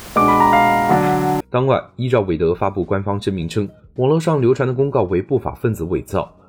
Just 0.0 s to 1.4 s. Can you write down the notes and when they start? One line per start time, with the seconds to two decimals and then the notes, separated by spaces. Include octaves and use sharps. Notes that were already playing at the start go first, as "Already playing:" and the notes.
0.16 B2 G#3 D4 D6
0.28 B5
0.40 A#5
0.53 F5
0.89 D3 F#3 D4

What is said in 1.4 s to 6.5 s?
当晚，依照韦德发布官方声明称，网络上流传的公告为不法分子伪造。